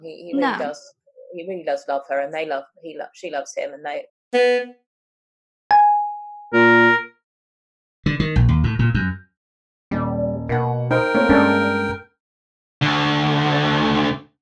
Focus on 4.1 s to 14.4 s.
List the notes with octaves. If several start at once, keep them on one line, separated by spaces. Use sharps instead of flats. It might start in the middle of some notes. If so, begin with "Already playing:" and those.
B3
G#5
A#2 A#4
D3
D#3
A#1
D#2
A2
A#2
F#2
D#1 G3
B2 A#3 F#5
D#4 A#4 C5 G5
A3 A#3 C4 C#5
G2 G#3 C#4 D4 A4
D2 D3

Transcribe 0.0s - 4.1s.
He, he really No. does. He really does love her, and they love he lo- she loves him, and they